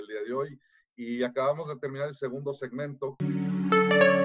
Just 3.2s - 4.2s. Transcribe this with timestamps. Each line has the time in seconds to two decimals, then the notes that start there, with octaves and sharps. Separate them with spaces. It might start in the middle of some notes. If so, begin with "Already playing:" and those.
Already playing: D3 F#3 C#4
3.72 A4
3.91 D5
4.01 C#5